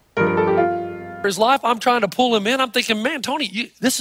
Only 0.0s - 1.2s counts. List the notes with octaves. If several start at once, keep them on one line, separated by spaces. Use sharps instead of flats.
G2 F3 A#4
A#4
A4
G4
F4